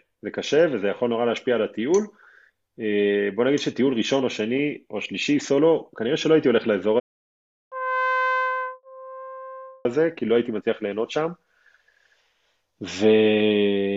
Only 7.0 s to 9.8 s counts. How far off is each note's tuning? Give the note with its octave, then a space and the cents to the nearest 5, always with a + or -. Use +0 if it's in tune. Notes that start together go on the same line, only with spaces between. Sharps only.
C5 -30
C5 +5